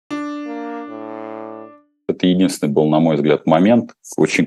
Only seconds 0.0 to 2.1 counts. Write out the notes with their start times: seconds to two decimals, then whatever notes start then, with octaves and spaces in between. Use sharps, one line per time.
0.11 D4
0.46 A#3
0.89 A2